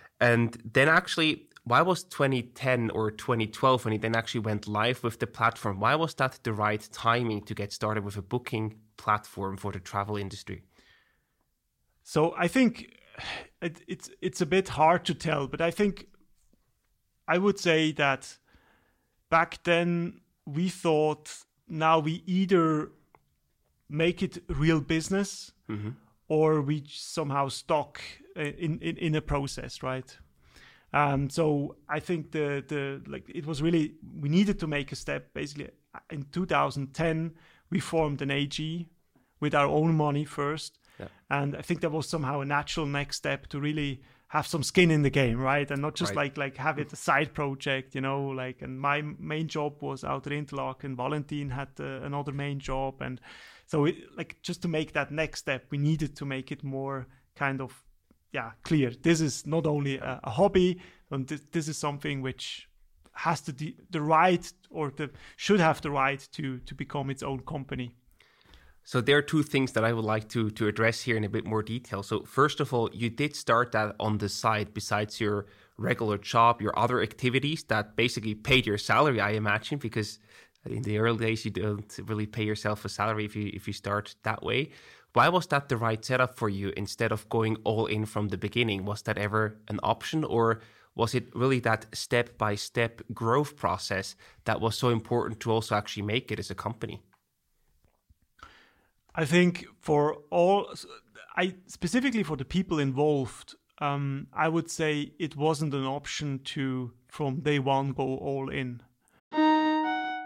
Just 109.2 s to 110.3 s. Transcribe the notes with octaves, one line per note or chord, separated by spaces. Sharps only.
D#4 A#5
F#5